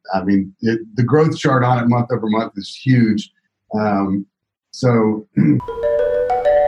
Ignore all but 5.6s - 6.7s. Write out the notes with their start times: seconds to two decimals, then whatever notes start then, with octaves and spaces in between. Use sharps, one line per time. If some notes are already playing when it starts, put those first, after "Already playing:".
Already playing: B5
5.68 A#4
5.83 D5
5.99 B4
6.14 B4
6.30 F#5
6.45 D5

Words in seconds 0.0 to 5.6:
I mean, it, the growth chart on it month over month is huge. Um, so,